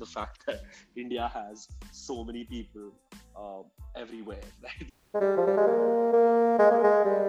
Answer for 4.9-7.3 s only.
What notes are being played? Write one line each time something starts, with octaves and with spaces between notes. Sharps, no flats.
G#3
G3
F3
G3
G#3
A#3
A#3
G#3
A#3
G#3
G3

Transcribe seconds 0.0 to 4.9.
the fact that india has so many people uh, everywhere. Right